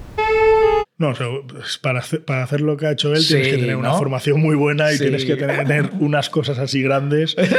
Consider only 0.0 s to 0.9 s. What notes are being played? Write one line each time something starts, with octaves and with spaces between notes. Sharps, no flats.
A4
A4
G#4